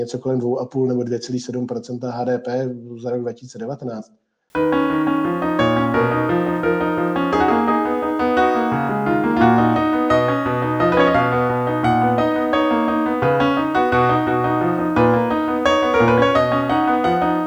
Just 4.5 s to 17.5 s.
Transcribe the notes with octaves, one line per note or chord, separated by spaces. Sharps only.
D#3 B4
C#4
D#3
C#4
F3
D#4
A#2 C#5
C#4
B2 A#4
D#4
F3
D#4
F3 A#4
D#4
F3
C#4
D#4 G#4
F#4
A#3 G#4
D#4 G#4
B3
D#4
B3
D#4 F#4
A#3
C#3
G#3
D#3 F4
A#3
F4
A#2 F#4
D#4
D#4
B3
B2 D#5
C#4
B2
D#4
F3 D#5
B4
C#4 C#5
D#5
B2 F5
B3
B2
D#4
A#2 F#5
B3
D#4 D#5
B3
D#4 C#5
A#3
D#4
B3
C#3 B4
C#4
D#4
B3 F#4
B2 F#4
D#4
B2 F#4
D#4
F3
D#4
A#2 B4
A#3
D#4
B3
D#4 C#5
B3
A#4
A#2
B4
C#4 C#5
B2 D#5
C#4
D#4 F#5
B3
F3 F#5
D#4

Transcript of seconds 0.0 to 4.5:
něco kolem 2,5 nebo 2,7% HDP za rok 2019,